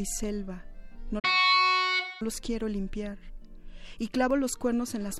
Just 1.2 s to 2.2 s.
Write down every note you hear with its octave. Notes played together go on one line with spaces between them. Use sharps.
F#4